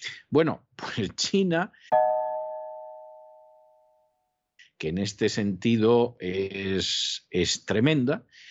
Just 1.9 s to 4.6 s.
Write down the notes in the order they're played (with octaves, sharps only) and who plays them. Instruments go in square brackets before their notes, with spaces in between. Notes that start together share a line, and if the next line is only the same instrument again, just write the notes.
[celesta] D#5 F#5 A5